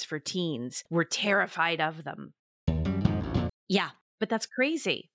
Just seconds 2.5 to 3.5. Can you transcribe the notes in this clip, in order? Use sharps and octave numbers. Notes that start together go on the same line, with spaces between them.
D#2
F#2 G3
F2 G#2 D#3 F3
A1 D2
F2 A#2 D3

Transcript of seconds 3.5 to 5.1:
Yeah. But that's crazy.